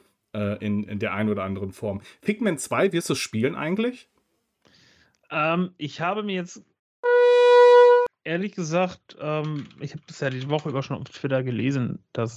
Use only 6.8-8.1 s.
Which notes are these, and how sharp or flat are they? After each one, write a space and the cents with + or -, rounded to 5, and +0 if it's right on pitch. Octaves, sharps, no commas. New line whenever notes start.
B4 -20